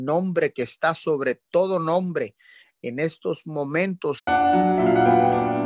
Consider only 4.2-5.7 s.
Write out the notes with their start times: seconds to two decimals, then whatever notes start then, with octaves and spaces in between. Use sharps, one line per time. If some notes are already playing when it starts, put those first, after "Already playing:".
4.27 D4 F#5
4.53 F#3
4.78 A#2 E5
4.86 F5
4.96 F#5
5.05 B3 G5
5.32 D4